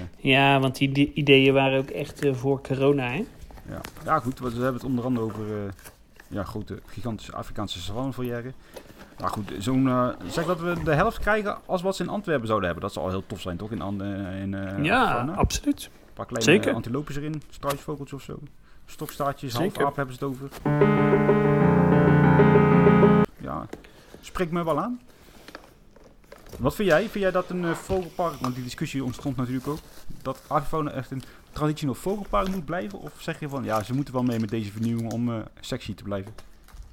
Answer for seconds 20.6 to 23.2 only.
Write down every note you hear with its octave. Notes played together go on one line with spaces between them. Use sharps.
D3
G#3
D3
G#3
G#3
D3
F2
F2
D3
D3
F2
G#3
G#3
F2
G#3
G#3